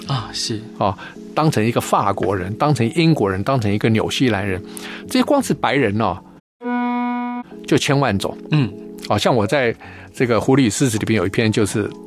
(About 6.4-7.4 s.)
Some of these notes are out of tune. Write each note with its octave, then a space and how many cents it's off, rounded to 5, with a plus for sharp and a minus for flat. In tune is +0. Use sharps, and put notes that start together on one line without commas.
B3 -25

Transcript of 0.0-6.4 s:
啊，是啊，当成一个法国人，当成英国人，当成一个纽西兰人，这些光是白人呢，